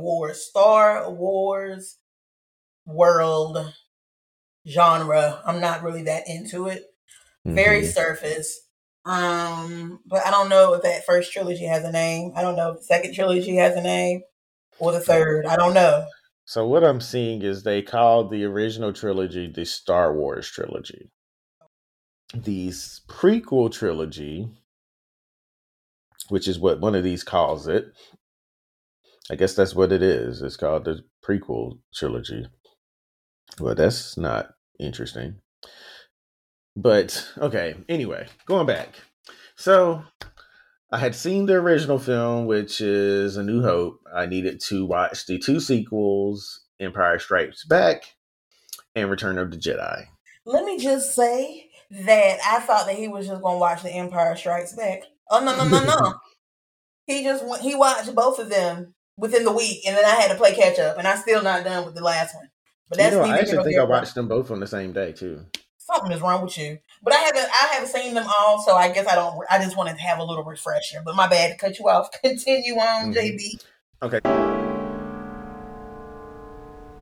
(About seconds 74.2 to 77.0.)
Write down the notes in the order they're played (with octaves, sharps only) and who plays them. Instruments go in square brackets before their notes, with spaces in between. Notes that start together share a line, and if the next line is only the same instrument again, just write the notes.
[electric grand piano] D3 G#3 A#3 [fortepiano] C#4 E4 G4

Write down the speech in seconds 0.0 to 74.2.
wars. Star Wars world genre. I'm not really that into it. Very Mhm. surface. Um, but I don't know if that first trilogy has a name. I don't know if the second trilogy has a name or the third. I don't know. So what I'm seeing is they called the original trilogy the Star Wars trilogy. The prequel trilogy which is what one of these calls it. I guess that's what it is. It's called the prequel trilogy. Well, that's not interesting. But okay, anyway, going back. So I had seen the original film, which is A New Hope. I needed to watch the two sequels, Empire Strikes Back and Return of the Jedi. Let me just say that I thought that he was just going to watch The Empire Strikes Back. Oh no no no no! he just he watched both of them within the week, and then I had to play catch up, and I'm still not done with the last one. But that's you know, I actually think I watched them both on the same day too. Something is wrong with you. But I haven't I haven't seen them all, so I guess I don't. I just wanted to have a little refresher. But my bad to cut you off. Continue on, mm-hmm. JB. Okay,